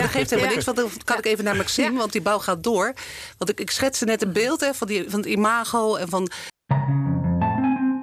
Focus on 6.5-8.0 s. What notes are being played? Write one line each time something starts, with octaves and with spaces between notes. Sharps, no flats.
C#3 A#5
C#3
F2
F2
A2 A5
C4
G#5
C4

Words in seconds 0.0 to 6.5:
Maar Ja. dat geeft helemaal Ja. niks, want dan kan ik even naar Maxime, Ja. want die bouw gaat door. Want ik, ik schetste net een beeld hè, van, die, van het imago en van